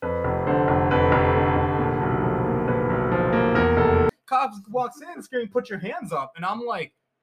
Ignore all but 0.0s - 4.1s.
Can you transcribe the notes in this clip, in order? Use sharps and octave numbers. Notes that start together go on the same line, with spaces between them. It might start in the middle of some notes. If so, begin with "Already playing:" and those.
F2 B4
F1
D3 C5
F1
F2 B4
F1
D3
F1
A#2
B1
F3
A#3
A#2 B4
B1
F3
A#3
E2 A#4
F1 A4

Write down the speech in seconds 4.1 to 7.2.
cops walks in screaming put your hands up and i'm like